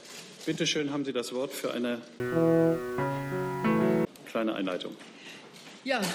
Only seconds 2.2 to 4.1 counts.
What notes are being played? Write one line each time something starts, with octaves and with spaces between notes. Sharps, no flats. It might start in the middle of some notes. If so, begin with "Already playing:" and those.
Already playing: B2
E3
C#3
F#3
E3 A3
F#3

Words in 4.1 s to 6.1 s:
kleine Einleitung. Ja,